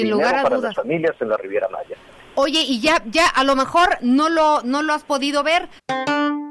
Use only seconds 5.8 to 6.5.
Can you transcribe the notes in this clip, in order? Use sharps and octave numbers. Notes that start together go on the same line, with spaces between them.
C4
D4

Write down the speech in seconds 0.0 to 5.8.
dinero lugar a para dudas. las familias en la Riviera Maya. Oye, y ya, ya, a lo mejor no lo, no lo has podido ver,